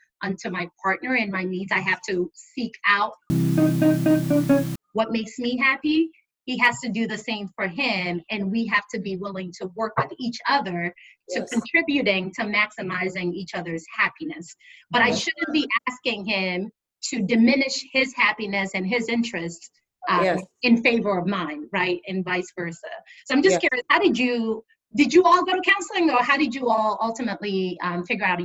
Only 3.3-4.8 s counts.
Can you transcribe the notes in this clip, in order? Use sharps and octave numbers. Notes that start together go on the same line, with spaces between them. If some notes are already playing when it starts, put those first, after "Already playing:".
Already playing: C3 E3 G3
D#4
D#4
D#4
D4
C#4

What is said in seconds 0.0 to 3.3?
onto my partner and my needs i have to seek out